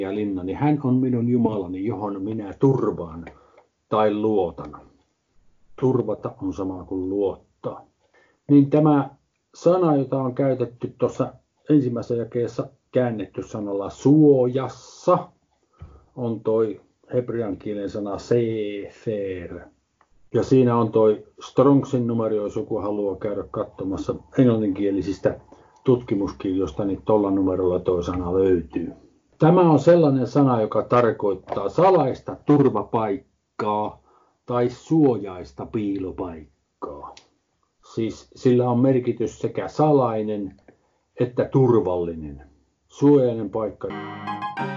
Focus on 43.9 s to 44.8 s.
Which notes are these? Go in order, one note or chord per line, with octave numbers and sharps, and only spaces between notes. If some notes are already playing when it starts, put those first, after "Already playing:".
Already playing: G#2 D#3 G3
G#5 C6
G#5 C6
C#3 G3 G5 A#5